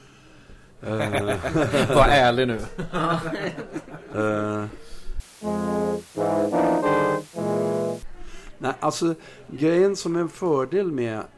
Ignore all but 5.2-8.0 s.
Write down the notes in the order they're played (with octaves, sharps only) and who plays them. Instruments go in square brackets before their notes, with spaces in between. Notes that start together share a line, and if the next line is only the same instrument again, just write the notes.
[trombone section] F2 G#3
G#2 E3
E3 F3 A#3 B3 D4 D#4
D3 D#3 G3 D4 G#4 C5
A#2 E3 G#3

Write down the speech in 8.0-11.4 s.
nej, alltså grejen som är en fördel med